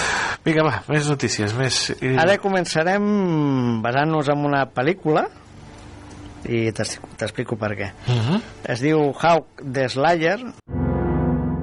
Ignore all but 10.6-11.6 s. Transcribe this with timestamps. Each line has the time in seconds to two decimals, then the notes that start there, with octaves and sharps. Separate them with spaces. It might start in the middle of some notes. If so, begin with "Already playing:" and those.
10.70 C2 F2 D#3 F3 G#3 B3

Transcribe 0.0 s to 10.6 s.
Vinga, va, més notícies, més... Ara començarem basant-nos en una pel·lícula i t'explico per què. Uh -huh. Es diu Hawk the Slayer,